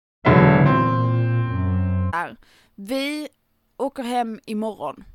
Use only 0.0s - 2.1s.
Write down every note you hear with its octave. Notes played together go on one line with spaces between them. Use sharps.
E1 D3 E3 F#3 E5
A#2 C4
F#2